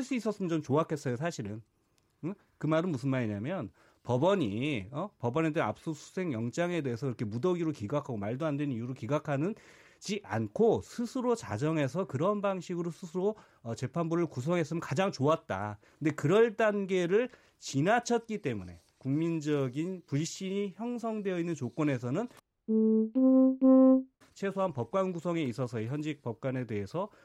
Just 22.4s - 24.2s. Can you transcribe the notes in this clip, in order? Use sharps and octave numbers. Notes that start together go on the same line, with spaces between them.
A3
C4
C4